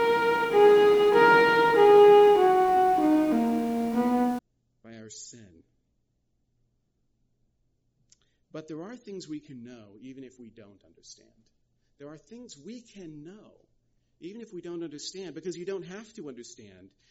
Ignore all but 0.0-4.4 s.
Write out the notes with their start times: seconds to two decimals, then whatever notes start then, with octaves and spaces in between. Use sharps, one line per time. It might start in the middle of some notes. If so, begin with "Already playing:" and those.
Already playing: A#4
0.53 G#4
1.15 A#4
1.77 G#4
2.39 F#4
3.01 D#4
3.32 A#3
3.94 B3